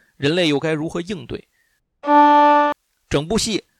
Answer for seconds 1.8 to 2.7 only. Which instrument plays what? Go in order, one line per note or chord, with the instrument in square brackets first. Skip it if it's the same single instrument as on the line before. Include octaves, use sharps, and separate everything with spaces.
[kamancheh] D4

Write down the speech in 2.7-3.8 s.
整部戏